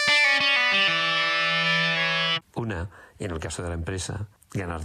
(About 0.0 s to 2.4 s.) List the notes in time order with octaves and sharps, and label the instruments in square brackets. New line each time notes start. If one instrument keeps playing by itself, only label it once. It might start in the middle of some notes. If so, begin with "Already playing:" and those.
Already playing: [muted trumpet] D5
[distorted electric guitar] D4
C#4
[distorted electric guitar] C#4 [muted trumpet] D5
[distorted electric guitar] B3
G3
E3
[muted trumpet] D5
C#5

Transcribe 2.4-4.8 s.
Una, en el caso de la empresa, ganar